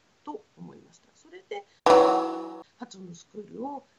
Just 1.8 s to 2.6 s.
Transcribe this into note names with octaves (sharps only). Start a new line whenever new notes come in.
E3 F#3